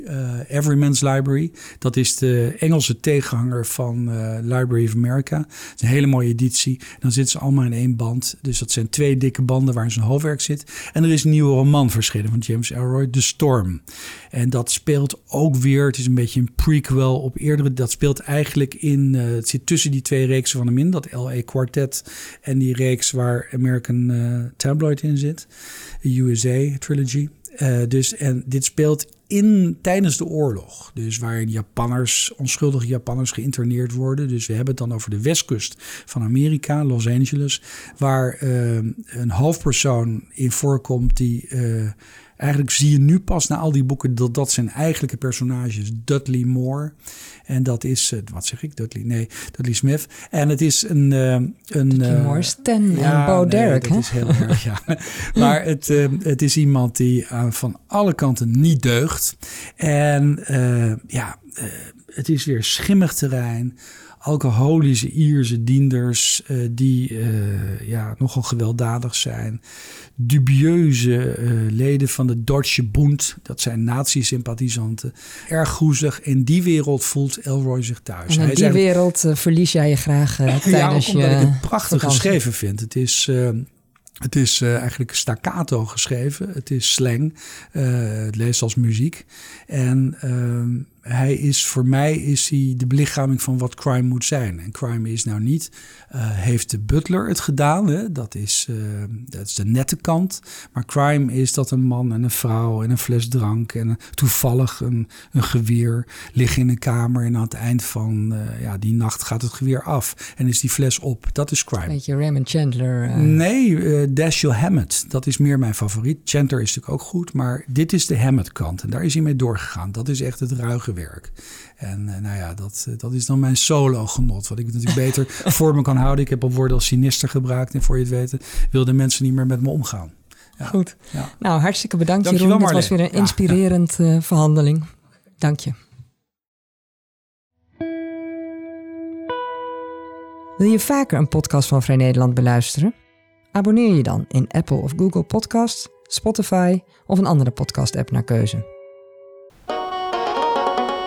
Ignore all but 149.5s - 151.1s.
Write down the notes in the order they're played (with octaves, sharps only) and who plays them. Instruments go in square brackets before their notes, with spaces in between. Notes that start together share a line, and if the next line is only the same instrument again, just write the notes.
[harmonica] A#3 F#4 [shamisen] D#4
[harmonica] F#4
[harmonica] A#3 F#4 [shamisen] F4
[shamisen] F4 [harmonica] G#4
[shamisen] C#4 [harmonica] A#4
[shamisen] D#4
[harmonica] A#3 F#4 [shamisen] C#4
[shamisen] C#4
B3
C#4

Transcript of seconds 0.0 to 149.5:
Uh, Everyman's Library. Dat is de Engelse tegenhanger van uh, Library of America. Het is een hele mooie editie. Dan zitten ze allemaal in één band. Dus dat zijn twee dikke banden waarin zijn hoofdwerk zit. En er is een nieuwe roman verschenen van James Elroy, The Storm. En dat speelt ook weer, het is een beetje een prequel op eerdere. Dat speelt eigenlijk in, uh, het zit tussen die twee reeksen van hem in. Dat LA Quartet en die reeks waar American Tabloid in zit. De USA Trilogy. Uh, dus, en dit speelt in, tijdens de oorlog. Dus waarin Japanners, onschuldige Japanners geïnterneerd worden. Dus we hebben het dan over de westkust van Amerika, Los Angeles. Waar uh, een hoofdpersoon in voorkomt die... Uh, eigenlijk zie je nu pas na al die boeken dat dat zijn eigenlijke personages. Dudley Moore. En dat is, uh, wat zeg ik, Dudley? Nee, Dudley Smith. En het is een... Uh, een Dudley Moore, Stan ja, en Bo nee, Derek. Dat is heel erg, ja. maar het, het is iemand die van alle kanten niet deugt. En ja, het is weer schimmig terrein alcoholische Ierse dienders uh, die uh, ja, nogal gewelddadig zijn. Dubieuze uh, leden van de Deutsche Bund, dat zijn nazi-sympathisanten. Erg groezig. In die wereld voelt Elroy zich thuis. En in die wereld verlies jij je graag tijdens ja, ik het prachtig geschreven vind. Het is... Het is uh, eigenlijk staccato geschreven. Het is slang. Uh, het leest als muziek. En uh, hij is, voor mij is hij de belichaming van wat crime moet zijn. En crime is nou niet, uh, heeft de butler het gedaan? Hè? Dat, is, uh, dat is de nette kant. Maar crime is dat een man en een vrouw en een fles drank en toevallig een, een geweer liggen in een kamer. En aan het eind van uh, ja, die nacht gaat het geweer af en is die fles op. Dat is crime. Beetje Raymond Chandler. Nee, Dashiell Hammett. Dat is meer mijn favoriet. Chandler is natuurlijk ook goed, maar dit is de Hammett kant. En daar is hij mee doorgegaan. Dat is echt het ruige werk. En eh, nou ja, dat, eh, dat is dan mijn solo-genot. Wat ik natuurlijk beter voor me kan houden. Ik heb al woorden als sinister gebruikt. En voor je het weten, wilden mensen niet meer met me omgaan. Ja. Goed. Ja. Nou, hartstikke bedankt Dank Jeroen. Dit was weer een inspirerend ja, uh, verhandeling. Dank je. Wil je vaker een podcast van Vrij Nederland beluisteren? Abonneer je dan in Apple of Google Podcasts, Spotify of een andere podcast-app naar keuze.